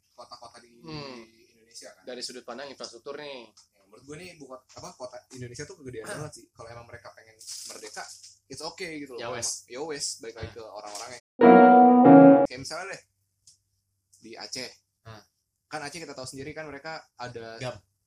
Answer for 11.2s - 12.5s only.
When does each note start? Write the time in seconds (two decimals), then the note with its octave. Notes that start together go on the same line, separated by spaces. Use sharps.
11.41 F#3 A#3 B3 E4 A#4
12.04 C#3 E3 A#3 C#4